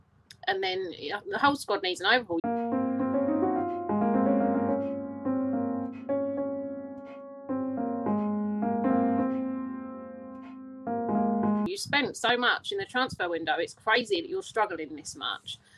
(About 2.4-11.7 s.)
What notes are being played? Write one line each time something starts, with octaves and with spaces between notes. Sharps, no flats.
A#3
C4
C4
C#4
D#4
F#4
F4
G#3
A#3
C4
C#4
A#3
A#3
C#4
C4
A#3
C#4
C#4
C4
A#3
G#3
A#3
C4
A#3
C4
A#3
G#3
A#3
G#3